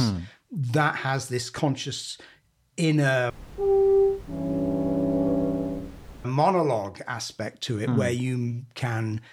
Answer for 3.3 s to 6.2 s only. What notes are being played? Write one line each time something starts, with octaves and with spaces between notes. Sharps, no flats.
G4
G2 E3 C#4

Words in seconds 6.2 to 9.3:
monologue aspect to it hmm. where you can